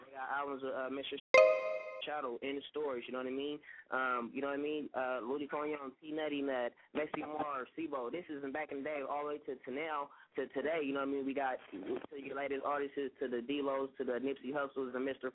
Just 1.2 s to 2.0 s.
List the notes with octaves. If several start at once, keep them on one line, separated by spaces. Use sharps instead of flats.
C5 D#5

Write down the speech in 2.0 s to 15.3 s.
Shadow in storage. You know what I mean? Um, you know what I mean? Uh, Louis Corleone, T Nutty Nut, Messi Moore, Sibo. This isn't back in the day, all the way to, to now to today. You know what I mean? We got to your latest artists to the D-Los, to the Nipsey Hustles, and Mr.